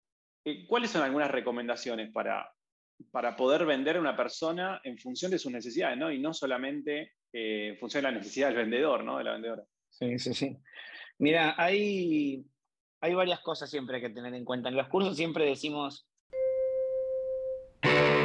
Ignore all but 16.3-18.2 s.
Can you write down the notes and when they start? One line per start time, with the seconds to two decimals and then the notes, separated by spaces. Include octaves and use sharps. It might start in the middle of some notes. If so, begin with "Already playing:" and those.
16.33 C5
17.84 D3 F#4 A4 B4 D5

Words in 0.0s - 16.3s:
eh, ¿Cuáles son algunas recomendaciones para, para poder vender a una persona en función de sus necesidades, ¿no? Y no solamente eh, en función de la necesidad del vendedor, ¿no? De la vendedora. Sí, sí, sí. Mira, hay, hay varias cosas siempre que tener en cuenta. En los cursos siempre decimos,